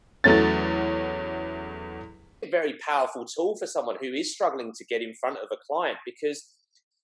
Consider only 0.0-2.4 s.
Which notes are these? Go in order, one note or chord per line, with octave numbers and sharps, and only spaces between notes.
E2 F#3 A3 C#4 A6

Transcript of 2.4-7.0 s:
a very powerful tool for someone who is struggling to get in front of a client because